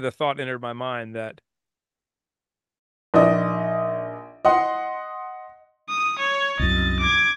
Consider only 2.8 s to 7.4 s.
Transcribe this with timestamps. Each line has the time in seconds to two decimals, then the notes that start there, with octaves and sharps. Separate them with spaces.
3.14 A#1 D#4 D5 D#5
4.45 D#5 F#5 C6
5.89 D#6
6.19 C#5
6.59 C2 F#2 D#5 A6
7.00 D6 G#6